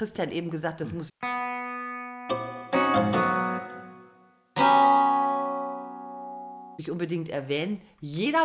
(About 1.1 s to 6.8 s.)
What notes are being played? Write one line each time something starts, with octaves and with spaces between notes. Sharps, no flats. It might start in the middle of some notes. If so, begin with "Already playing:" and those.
B3
E4 G4 C5
F#3 C4 C#4 D#4 F#4
G#2 F3 C5 F5
D#3 F3 F#3 A3 B3
F#3 B3 C#4 G4